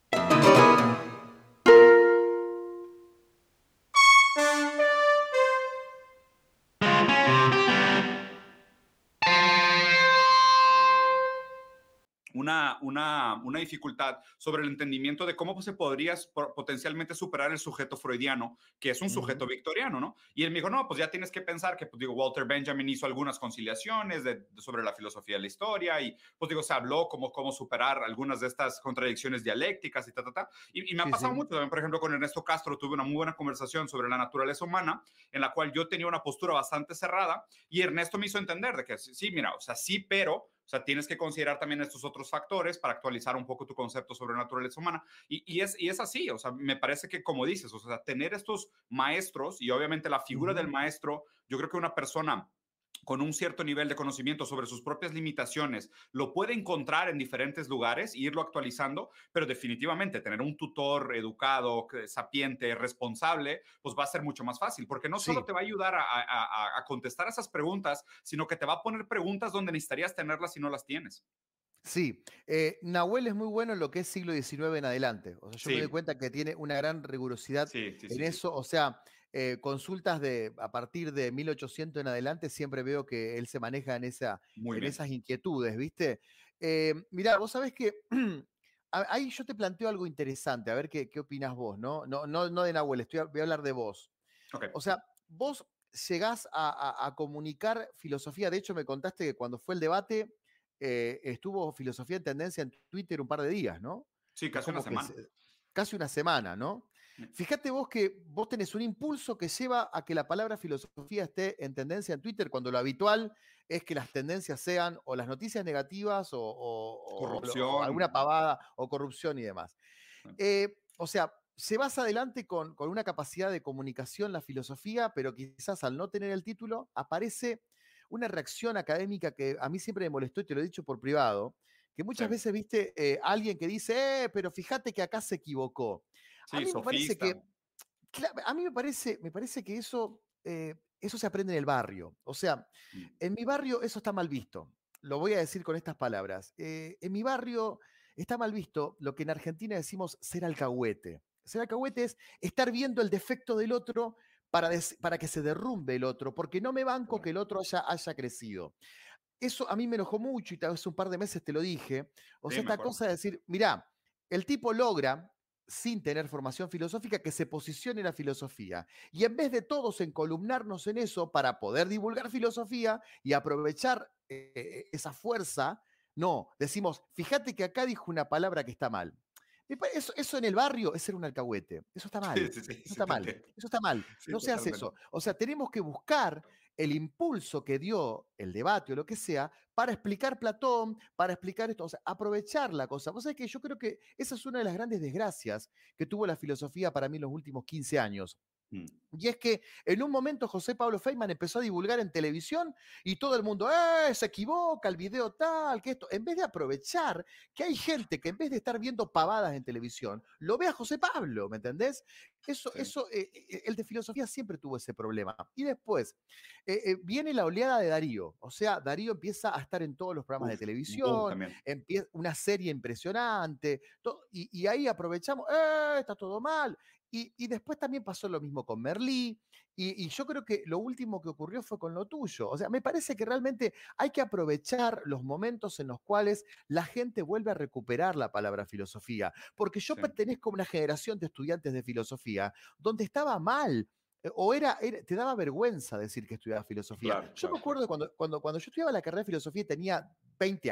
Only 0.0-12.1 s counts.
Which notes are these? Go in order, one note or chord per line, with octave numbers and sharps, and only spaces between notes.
F2 E5
A#2 D3 D#4 E4 D#5
D#3 G3 C#4 D#4 C#5 D5
E3 G#3 B3 E4 A#4 G#5
A#2
F4 A#4
C#6
D4
D5
C5
G#3 F4
C#4
C3
G4
G3 B3
C5 A5